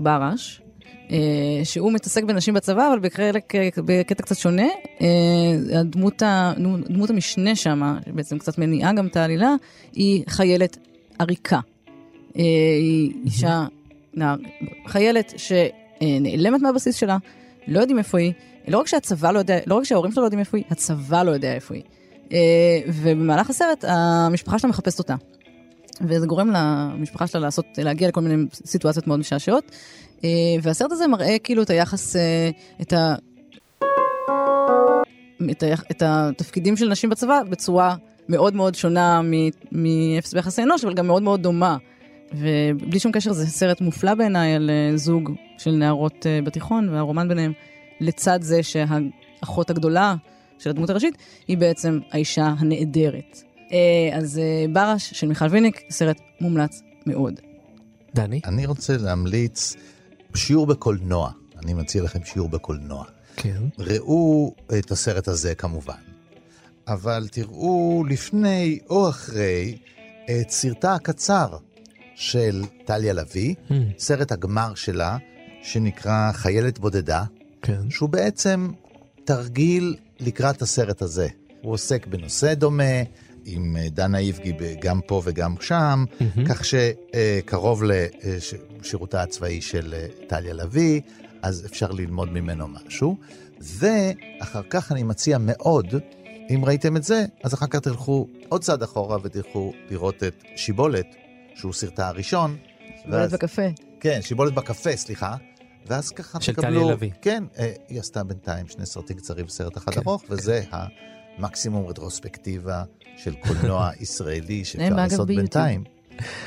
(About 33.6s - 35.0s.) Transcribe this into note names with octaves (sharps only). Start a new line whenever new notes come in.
C#5
C5
C#4
C#5
B3
D4